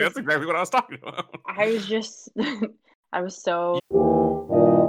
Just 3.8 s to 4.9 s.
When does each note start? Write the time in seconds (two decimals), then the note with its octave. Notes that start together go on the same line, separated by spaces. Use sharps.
3.92 D#2 E3 G4
4.50 G2 A#2 D#3 E4 D#5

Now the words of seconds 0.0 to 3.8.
That's exactly what I was talking about. I was just. I was so.